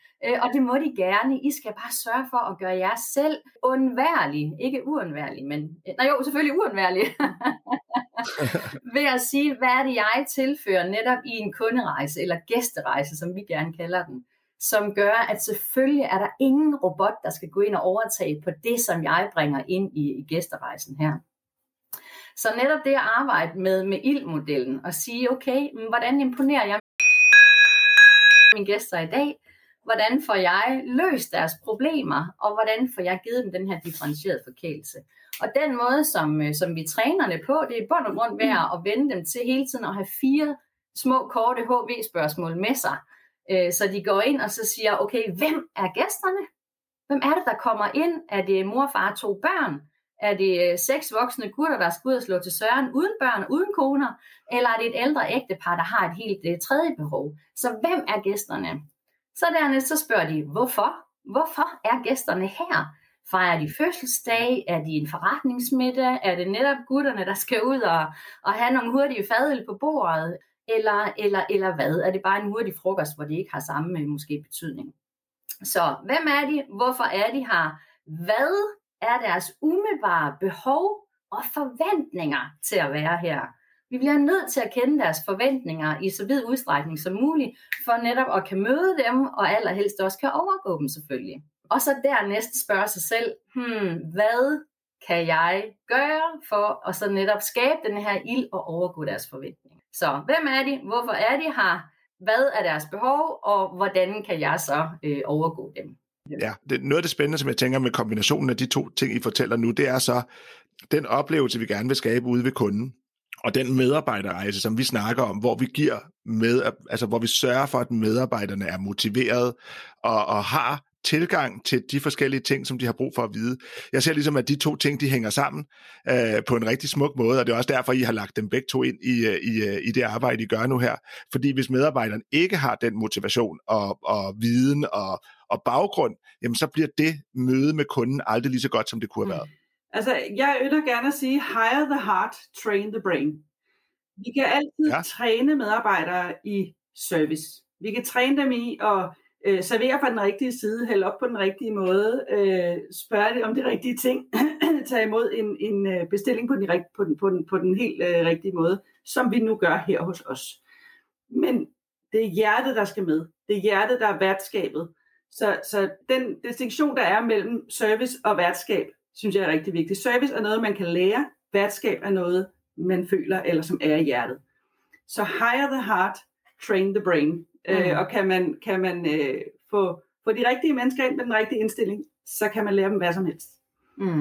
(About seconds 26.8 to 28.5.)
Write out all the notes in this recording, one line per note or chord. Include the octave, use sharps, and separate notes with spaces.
D#7
G#6
G#6
G#6
D#7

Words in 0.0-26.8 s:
Øh, og det må de gerne. I skal bare sørge for at gøre jer selv undværlig. Ikke uundværlig, men... Øh, nej jo, selvfølgelig uundværlig. Ved at sige, hvad er det, jeg tilfører netop i en kunderejse, eller gæsterejse, som vi gerne kalder den som gør, at selvfølgelig er der ingen robot, der skal gå ind og overtage på det, som jeg bringer ind i, i gæsterejsen her. Så netop det at arbejde med, med ildmodellen og sige, okay, men hvordan imponerer jeg